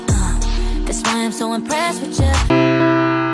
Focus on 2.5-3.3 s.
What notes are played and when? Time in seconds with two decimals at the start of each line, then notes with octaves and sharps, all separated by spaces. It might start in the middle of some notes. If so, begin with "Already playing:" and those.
Already playing: C3 E4
2.80 E4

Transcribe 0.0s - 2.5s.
Uh, that's why I'm so impressed with you,